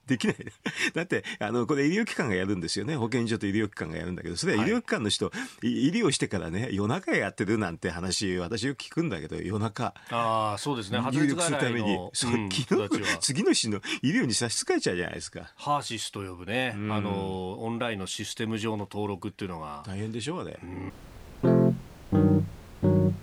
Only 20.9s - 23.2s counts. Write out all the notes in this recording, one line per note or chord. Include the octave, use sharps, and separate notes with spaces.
C3 F3 A3
G2 D#3 F#3
G2 D#3 F#3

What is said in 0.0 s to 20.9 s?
できない。だって、あの、これ医療機関がやるんですよね。保健所と医療機関がやるんだけど、それは医療機関の人、い医療してからね、夜中やってるなんて話、私よく聞くんだけど、夜中。ああ、そうですね。発入熱力するためにううん昨日 次の日の医療に差し支えちゃうじゃないですか。ハーシスと呼ぶね、あの、オンラインのシステム上の登録っていうのが、大変でしょ、あれ。